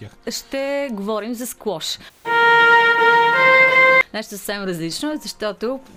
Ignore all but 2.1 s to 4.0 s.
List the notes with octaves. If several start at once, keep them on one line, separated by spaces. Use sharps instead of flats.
A#4
A#4
C5
C5